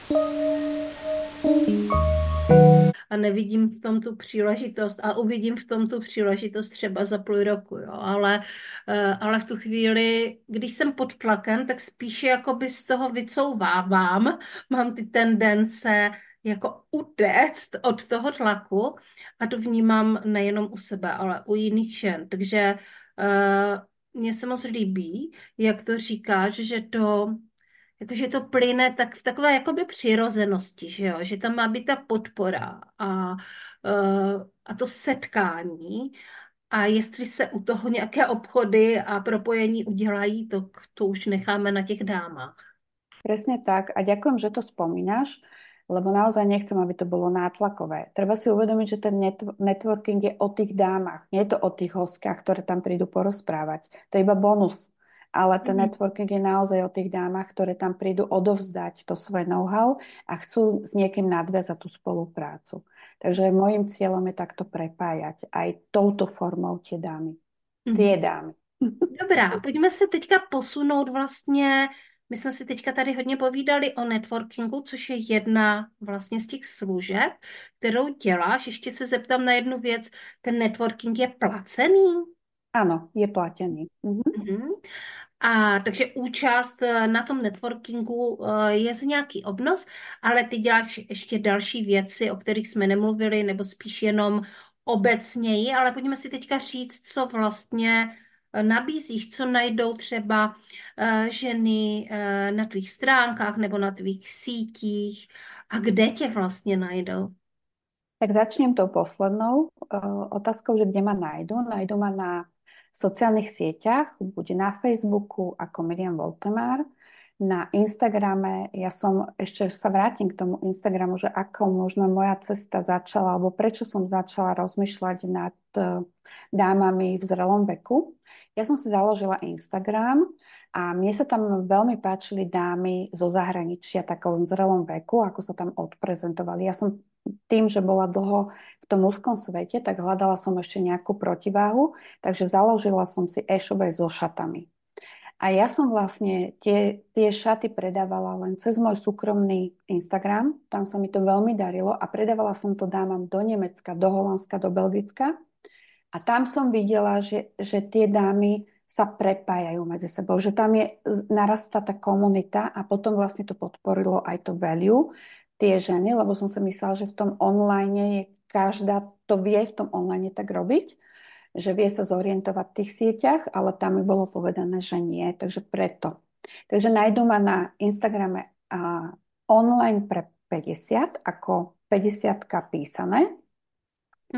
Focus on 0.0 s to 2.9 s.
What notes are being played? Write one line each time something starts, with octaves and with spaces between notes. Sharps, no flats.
D4 D#5
D4 D#4
G#3
D#2 D#5 C#6
D#3 F#3 B4 F#5